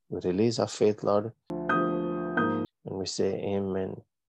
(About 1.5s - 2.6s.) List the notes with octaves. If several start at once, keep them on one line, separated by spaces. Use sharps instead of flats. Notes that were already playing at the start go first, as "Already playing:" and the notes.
Already playing: D2 D3 F3
D2 D3 F3 D#6 G6
G#2 F3 A#3 D#6 G6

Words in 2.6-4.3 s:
and we say, Amen.